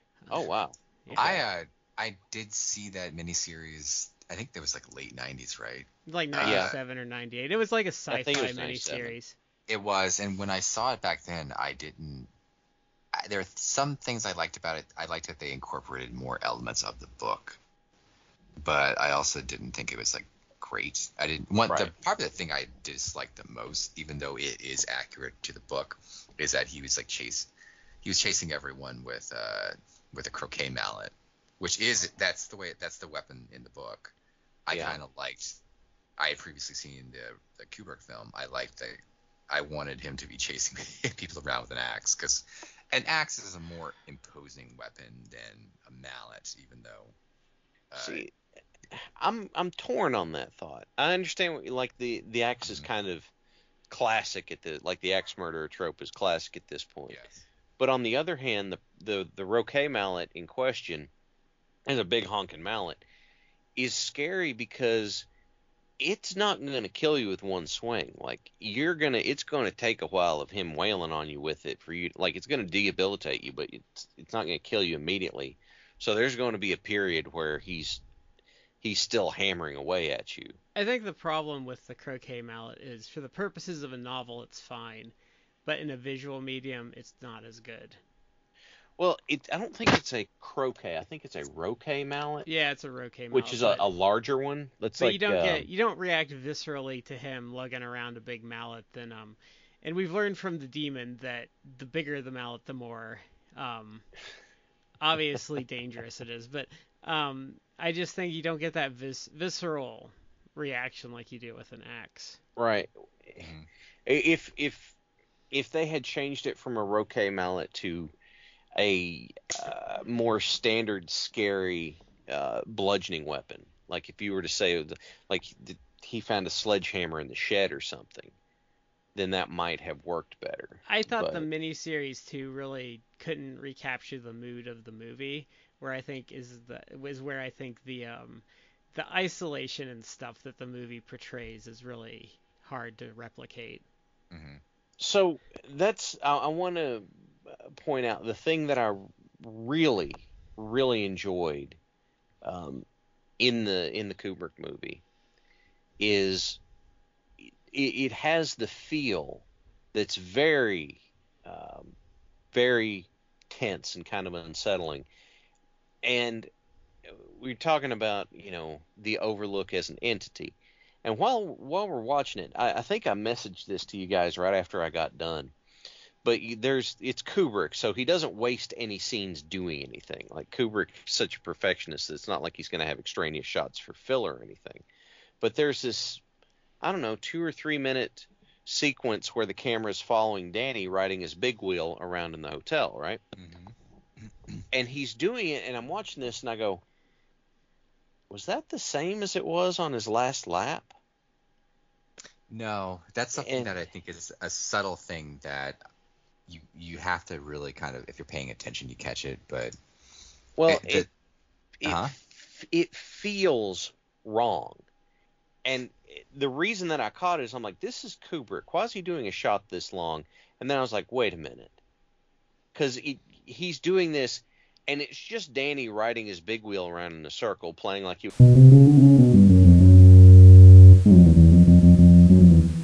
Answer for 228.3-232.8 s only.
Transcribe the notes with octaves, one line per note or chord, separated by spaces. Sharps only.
B2
C3
C#3
D3
C3
C#3
B2
G2
F#2
F2
F#2
G#2
F#2
F2
E2
E2
F2
F2
F2
F2
F#2
F2
E2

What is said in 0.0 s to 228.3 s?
Oh wow. Yeah. I uh, I did see that miniseries. I think that was like late '90s, right? like Uh, 97 or 98. It was like a sci-fi was 97. miniseries. It was, and when I saw it back then, I didn't. I, there are some things I liked about it. I liked that they incorporated more elements of the book, but I also didn't think it was like great. I didn't want the Right. probably the thing I disliked the most, even though it is accurate to the book, is that he was like chase. He was chasing everyone with uh with a croquet mallet, which is that's the way that's the weapon in the book. I Yeah. kind of liked. I had previously seen the the Kubrick film. I liked that. I wanted him to be chasing people around with an axe because an axe is a more imposing weapon than a mallet, even though. Uh, See, I'm I'm torn on that thought. I understand what you like. The the axe is Mhm. kind of classic at the like the axe murderer trope is classic at this point. yes. But on the other hand, the the the Roquet mallet in question, is a big honking mallet, is scary because it's not going to kill you with one swing. Like you're gonna, it's going to take a while of him wailing on you with it for you. Like it's going to debilitate you, but it's it's not going to kill you immediately. So there's going to be a period where he's he's still hammering away at you. I think the problem with the croquet mallet is for the purposes of a novel it's fine, but in a visual medium it's not as good. Well, it I don't think it's a croquet. I think it's a roquet mallet, Yeah, it's a roquet mallet. which is a, but- a larger one. That's but like you don't um, get you don't react viscerally to him lugging around a big mallet then um and we've learned from the demon that the bigger the mallet the more um obviously dangerous it is but um I just think you don't get that vis- visceral reaction like you do with an axe. Right. Mhm. If if if they had changed it from a roquet mallet to a uh, more standard scary uh, bludgeoning weapon, like if you were to say like th- he found a sledgehammer in the shed or something, then that might have worked better. I thought the But- miniseries too really couldn't recapture the mood of the movie, where I think is the was where I think the um the isolation and stuff that the movie portrays is really hard to replicate. Mhm. So that's I, I want to point out the thing that I really really enjoyed um, in the in the Kubrick movie is it, it has the feel that's very um, very tense and kind of unsettling and we're talking about you know the overlook as an entity and while while we're watching it, I, I think I messaged this to you guys right after I got done. But there's it's Kubrick, so he doesn't waste any scenes doing anything. Like Kubrick's such a perfectionist, that it's not like he's going to have extraneous shots for filler or anything. But there's this, I don't know, two or three minute sequence where the camera is following Danny riding his big wheel around in the hotel, right? Mhm. And he's doing it, and I'm watching this, and I go, was that the same as it was on his last lap? No, that's something And- that I think is a subtle thing that you you have to really kind of if you're paying attention you catch it, but Well, It- the- it it, Uh-huh. it feels wrong. And the reason that I caught it is I'm like, this is Kubrick. Why is he doing a shot this long? And then I was like, wait a minute. Because he, he's doing this, and it's just Danny riding his big wheel around in a circle, playing like you